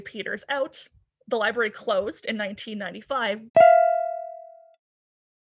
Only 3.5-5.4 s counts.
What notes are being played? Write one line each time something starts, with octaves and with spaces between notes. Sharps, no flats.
E5 F5